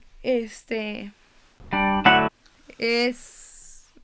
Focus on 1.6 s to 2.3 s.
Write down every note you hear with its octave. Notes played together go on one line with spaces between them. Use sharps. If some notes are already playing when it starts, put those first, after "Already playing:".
G3 D4
D3 F#3 A3 E4 F#5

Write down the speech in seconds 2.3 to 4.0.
es...